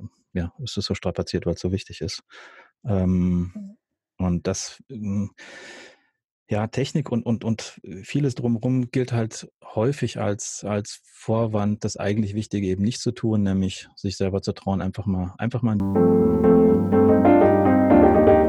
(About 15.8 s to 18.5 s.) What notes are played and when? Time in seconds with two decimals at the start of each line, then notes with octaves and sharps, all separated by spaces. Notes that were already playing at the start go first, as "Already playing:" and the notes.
Already playing: G2
15.95 F3 A3 C4
16.20 D#2
16.43 F3 A3 C4
16.68 G2
16.92 G2 A3 C4
17.08 C4 D#4
17.16 G2
17.25 D4 F4
17.41 G2 D#4 G4
17.65 G2 C4 D#4
17.90 D#2 D4 F4
18.02 D#4 G4
18.14 D#2 D#4 G4
18.27 D#4 G4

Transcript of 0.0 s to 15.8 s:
Ja, es ist so strapaziert, weil es so wichtig ist. Ähm. Und das, ähm, ja, Technik und, und, und vieles drumherum gilt halt häufig als, als Vorwand, das eigentlich Wichtige eben nicht zu tun, nämlich sich selber zu trauen, einfach mal, einfach mal ein